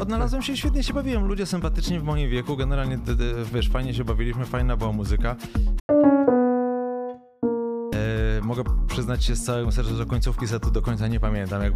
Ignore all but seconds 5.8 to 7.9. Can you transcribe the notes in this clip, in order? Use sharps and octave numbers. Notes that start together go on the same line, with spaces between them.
D4
C#4
B3
A#3